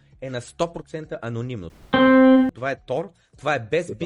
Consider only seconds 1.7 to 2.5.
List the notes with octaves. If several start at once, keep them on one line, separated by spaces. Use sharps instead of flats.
C4